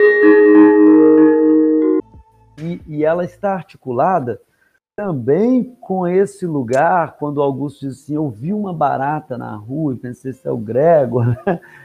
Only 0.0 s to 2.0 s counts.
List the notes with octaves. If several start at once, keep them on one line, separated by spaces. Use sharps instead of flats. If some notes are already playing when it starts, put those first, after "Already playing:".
Already playing: G#4 A#6
D#4
D#4
A#4
D#4
D#4
F#4